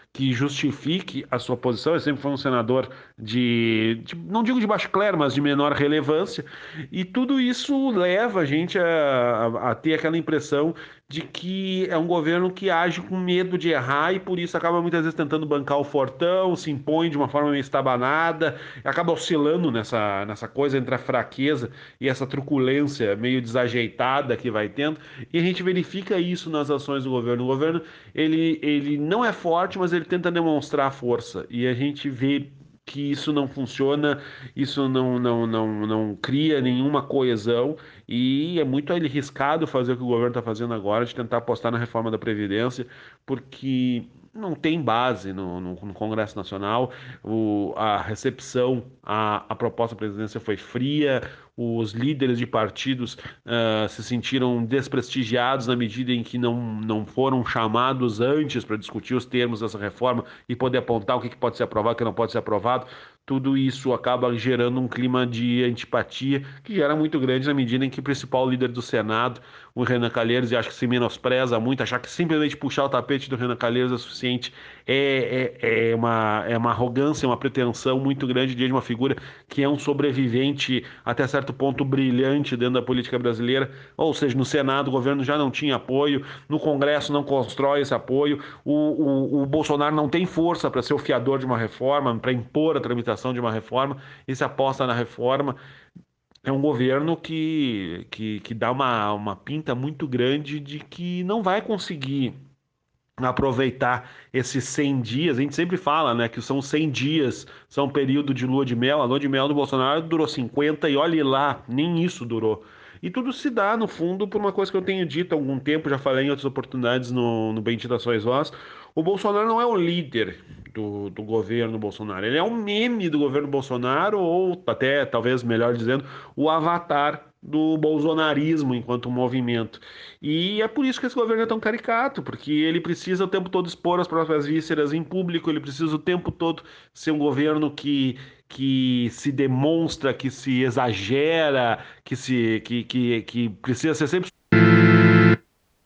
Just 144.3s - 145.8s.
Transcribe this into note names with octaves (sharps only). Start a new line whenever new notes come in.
A2 E3 F3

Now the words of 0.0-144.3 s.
que justifique a sua posição. Ele sempre foi um senador de, de não digo de baixo clero, mas de menor relevância, e tudo isso leva a gente a, a, a ter aquela impressão de que é um governo que age com medo de errar e por isso acaba muitas vezes tentando bancar o fortão, se impõe de uma forma meio estabanada, acaba oscilando nessa, nessa coisa entre a fraqueza e essa truculência meio desajeitada que vai tendo, e a gente verifica isso nas ações do governo. O governo ele, ele não é forte, mas ele tenta demonstrar força, e a gente vê que isso não funciona, isso não, não, não, não cria nenhuma coesão e é muito arriscado fazer o que o governo está fazendo agora, de tentar apostar na reforma da Previdência, porque não tem base no, no, no Congresso Nacional, o, a recepção à, à proposta da presidência foi fria, os líderes de partidos uh, se sentiram desprestigiados na medida em que não, não foram chamados antes para discutir os termos dessa reforma e poder apontar o que, que pode ser aprovado o que não pode ser aprovado tudo isso acaba gerando um clima de antipatia que gera muito grande na medida em que o principal líder do Senado, o Renan Calheiros, e acho que se menospreza muito, achar que simplesmente puxar o tapete do Renan Calheiros é suficiente, é, é, é, uma, é uma arrogância, uma pretensão muito grande de uma figura que é um sobrevivente até certo ponto brilhante dentro da política brasileira, ou seja, no Senado o governo já não tinha apoio, no Congresso não constrói esse apoio, o, o, o Bolsonaro não tem força para ser o fiador de uma reforma, para impor a tramitação de uma reforma e se aposta na reforma. É um governo que, que, que dá uma, uma pinta muito grande de que não vai conseguir aproveitar esses 100 dias, a gente sempre fala, né, que são 100 dias, são um período de lua de mel, a lua de mel do Bolsonaro durou 50 e olhe lá, nem isso durou. E tudo se dá, no fundo, por uma coisa que eu tenho dito há algum tempo, já falei em outras oportunidades no, no Bendita Sois Vós. O Bolsonaro não é o líder do, do governo Bolsonaro, ele é um meme do governo Bolsonaro, ou até, talvez melhor dizendo, o avatar do bolsonarismo enquanto movimento. E é por isso que esse governo é tão caricato, porque ele precisa o tempo todo expor as próprias vísceras em público, ele precisa o tempo todo ser um governo que que se demonstra, que se exagera, que, se, que, que, que precisa ser sempre